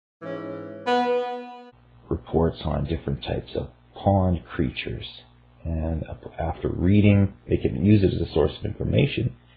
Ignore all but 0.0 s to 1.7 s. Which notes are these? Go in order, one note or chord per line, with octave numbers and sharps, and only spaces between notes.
G#2 E3 C#4
B3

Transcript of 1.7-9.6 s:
reports on different types of pond creatures. And after reading, they can use it as a source of information